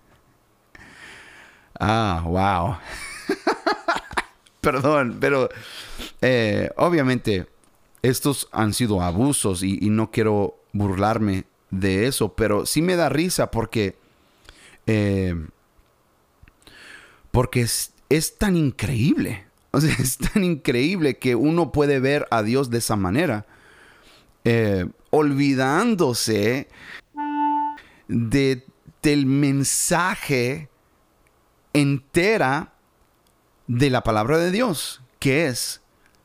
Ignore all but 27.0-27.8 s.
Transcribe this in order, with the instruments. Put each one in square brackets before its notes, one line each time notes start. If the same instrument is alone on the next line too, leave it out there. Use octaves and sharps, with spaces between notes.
[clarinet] D4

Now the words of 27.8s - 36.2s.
de, del mensaje entera de la palabra de Dios, que es,